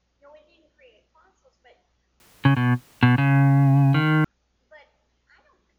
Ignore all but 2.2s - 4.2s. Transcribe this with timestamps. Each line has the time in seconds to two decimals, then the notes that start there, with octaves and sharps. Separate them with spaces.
2.45 C#3
2.57 B2
3.03 B2
3.18 C#3
3.94 D#3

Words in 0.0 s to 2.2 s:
no, it didn't create fossils, but